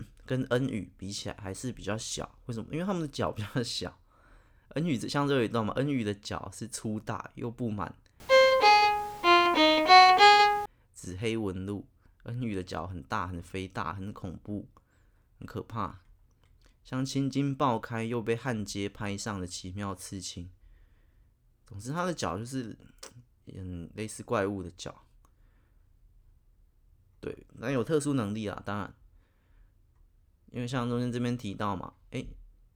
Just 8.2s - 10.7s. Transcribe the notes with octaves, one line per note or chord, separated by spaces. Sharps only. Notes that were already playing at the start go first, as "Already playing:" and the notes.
C5
G#4
F4
D#4
F#4
G#4